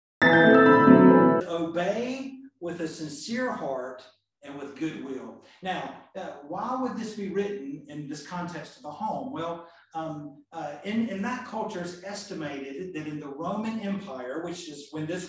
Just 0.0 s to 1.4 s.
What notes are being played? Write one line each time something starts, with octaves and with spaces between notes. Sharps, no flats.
E3 A6
G6
A3 C4
E6
D3 B5
F#3 A3 C4
E3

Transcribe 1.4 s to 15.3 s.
Obey with a sincere heart and with goodwill. Now, uh, why would this be written in this context of the home? Well, um, uh, in, in that culture, it's estimated that in the Roman Empire, which is when this